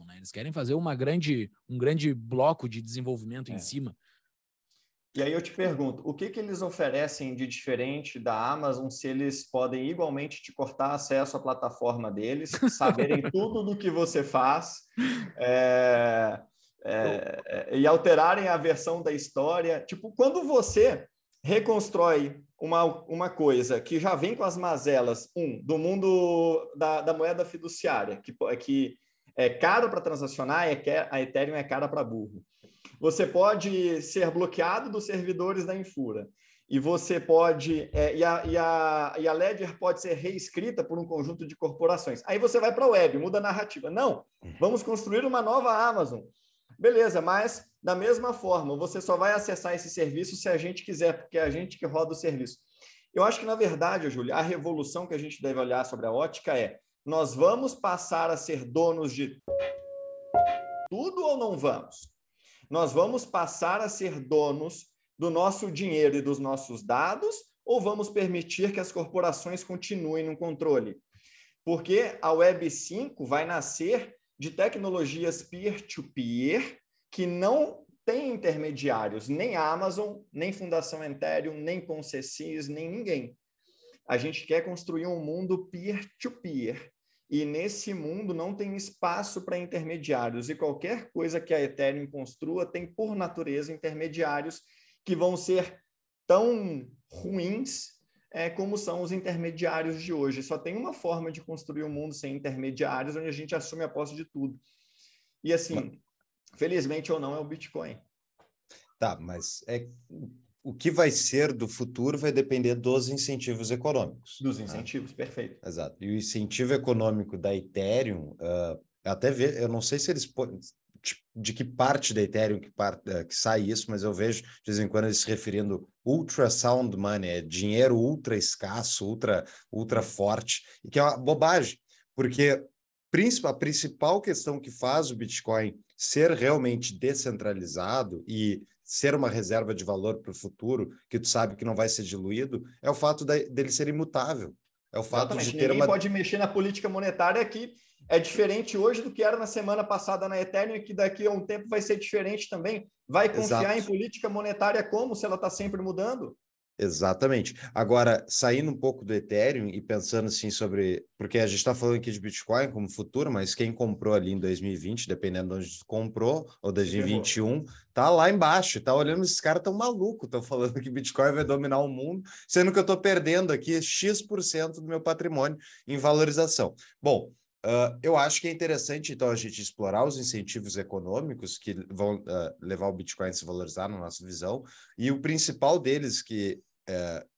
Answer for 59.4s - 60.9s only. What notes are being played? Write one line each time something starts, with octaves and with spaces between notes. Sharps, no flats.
C#5
F5